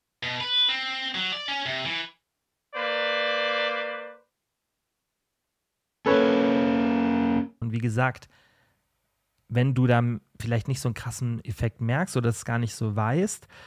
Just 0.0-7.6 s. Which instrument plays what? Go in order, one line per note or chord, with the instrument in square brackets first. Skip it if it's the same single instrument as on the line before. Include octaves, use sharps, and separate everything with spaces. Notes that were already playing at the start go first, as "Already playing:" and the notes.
[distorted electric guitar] B2
B4
C4
F#3
D5
C#4
C3
E3
[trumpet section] A#3 B4 C5 D5
[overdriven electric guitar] A#3 C#4 [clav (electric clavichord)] A4 B4 C#5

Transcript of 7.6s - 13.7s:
Und wie gesagt, wenn du da vielleicht nicht so einen krassen Effekt merkst oder es gar nicht so weißt,